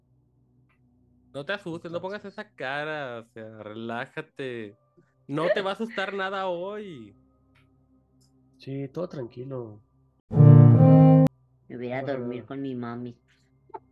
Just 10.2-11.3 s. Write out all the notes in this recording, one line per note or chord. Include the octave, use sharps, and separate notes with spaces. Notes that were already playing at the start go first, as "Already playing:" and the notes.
A#2 D3
D#3 C4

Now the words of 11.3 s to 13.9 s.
Me voy a dormir con mi mami.